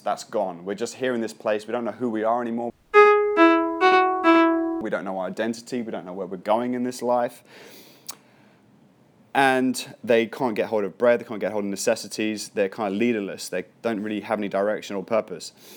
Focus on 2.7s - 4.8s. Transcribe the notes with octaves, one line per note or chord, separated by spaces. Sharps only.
G#4
E4
F#4
E4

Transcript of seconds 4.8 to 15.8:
We don't know our identity. We don't know where we're going in this life. And they can't get hold of bread. They can't get hold of necessities. They're kind of leaderless. They don't really have any direction or purpose.